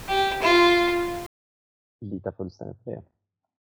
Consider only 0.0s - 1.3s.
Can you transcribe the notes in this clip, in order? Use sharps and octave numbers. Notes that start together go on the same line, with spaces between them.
G4
F4